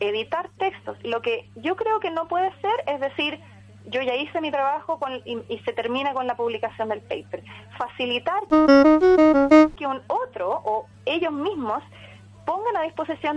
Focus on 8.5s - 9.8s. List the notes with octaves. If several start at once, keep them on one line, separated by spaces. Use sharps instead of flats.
D#4
C#4
D#4
F#4
D#4
C#4
D#4